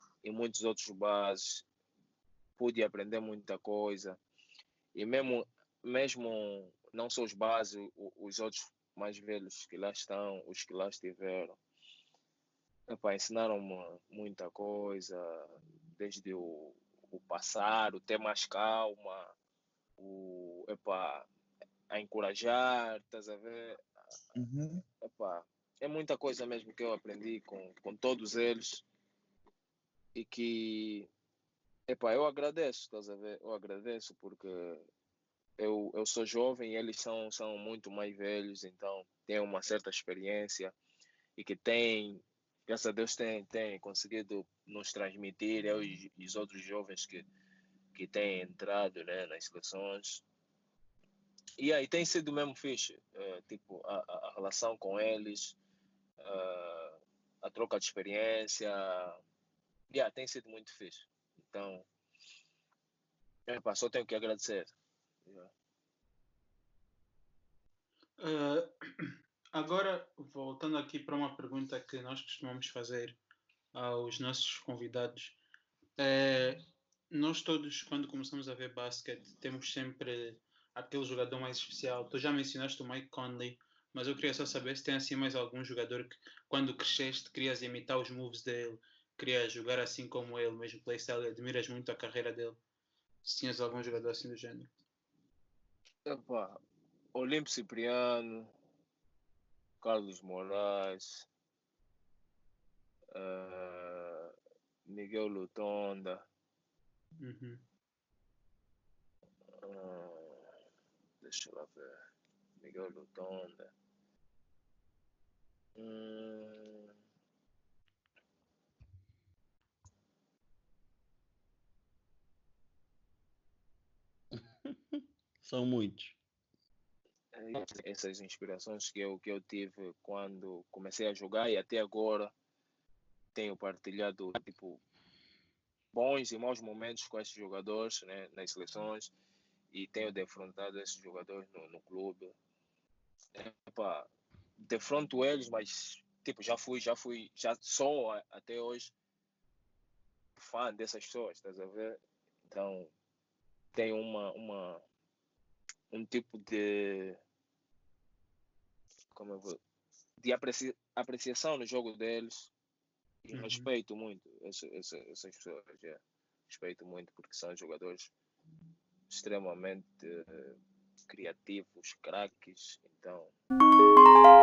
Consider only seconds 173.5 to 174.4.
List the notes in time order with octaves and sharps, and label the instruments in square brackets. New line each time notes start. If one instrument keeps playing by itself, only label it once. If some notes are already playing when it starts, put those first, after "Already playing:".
Already playing: [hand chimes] C4
D#4 C#6
C#6
G#4
C4 C6
A#5
G#4 G#5
F5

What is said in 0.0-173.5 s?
e muitos outros bases pude aprender muita coisa. E mesmo, mesmo não só os bases, os outros mais velhos que lá estão, os que lá estiveram, ensinaram-me muita coisa, desde o, o passar, o ter mais calma, o, epa, a encorajar, estás a ver? Uhum. Epa, é muita coisa mesmo que eu aprendi com, com todos eles e que Epá, eu agradeço, estás a ver? Eu agradeço porque eu, eu sou jovem e eles são, são muito mais velhos, então têm uma certa experiência e que têm, graças a Deus, têm, têm conseguido nos transmitir, eu e, os outros jovens que, que têm entrado né, nas seleções. E aí tem sido mesmo fixe, uh, tipo, a, a, relação com eles, uh, a troca de experiência, yeah, tem sido muito fixe. Então, epa, só tenho que agradecer. Uh, agora, voltando aqui para uma pergunta que nós costumamos fazer aos nossos convidados. É, nós todos, quando começamos a ver basquete, temos sempre aquele jogador mais especial. Tu já mencionaste o Mike Conley, mas eu queria só saber se tem assim mais algum jogador que, quando cresceste, querias imitar os moves dele, queria jogar assim como ele, mesmo playstyle, admiras muito a carreira dele. Se tinhas algum jogador assim do género. Opa, Olímpio Cipriano, Carlos Moraes, uh, Miguel Lutonda. Uhum. Uh, deixa eu ver. Miguel Lutonda. Hum, São muitos. Essas inspirações que eu, que eu tive quando comecei a jogar e até agora tenho partilhado tipo bons e maus momentos com esses jogadores né, nas seleções e tenho defrontado esses jogadores no, no clube. Epa, defronto eles, mas tipo, já fui, já fui, já sou até hoje fã dessas pessoas, estás a ver? Então tem uma, uma um tipo de como eu vou, de apreci, apreciação no jogo deles e uhum. respeito muito essa, essa, essas pessoas yeah. respeito muito porque são jogadores extremamente uh, criativos craques então